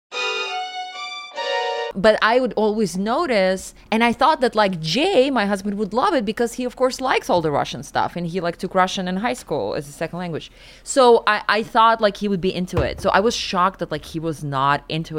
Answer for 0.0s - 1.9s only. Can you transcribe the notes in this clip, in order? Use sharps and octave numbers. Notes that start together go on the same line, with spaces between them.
G4 A4 B4 D#6 F6
F#5
D6
A#4 B4 C#5 D5 F#5 A#5